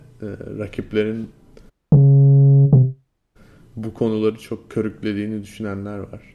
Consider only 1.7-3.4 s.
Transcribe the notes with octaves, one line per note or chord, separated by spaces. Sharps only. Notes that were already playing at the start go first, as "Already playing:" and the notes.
C#3
C3